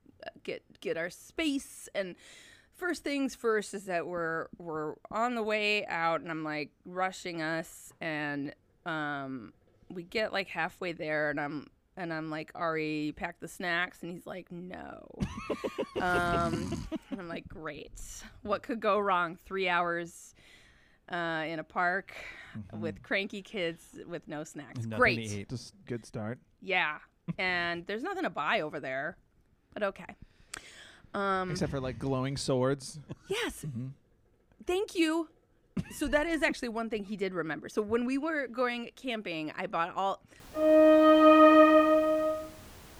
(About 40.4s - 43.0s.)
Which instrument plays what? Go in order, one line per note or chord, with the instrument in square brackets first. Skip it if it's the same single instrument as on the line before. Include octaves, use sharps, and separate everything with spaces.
[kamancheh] D#4 D#5